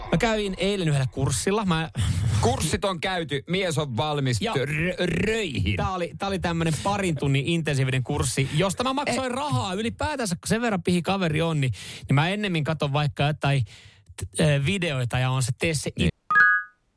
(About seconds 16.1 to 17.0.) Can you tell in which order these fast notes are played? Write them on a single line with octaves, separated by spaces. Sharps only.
D#6 G#6 F#6